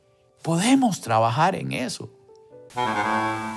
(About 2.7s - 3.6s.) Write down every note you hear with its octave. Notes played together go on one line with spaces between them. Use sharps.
B2
A2
G#2
A2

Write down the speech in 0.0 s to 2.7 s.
Podemos trabajar en eso.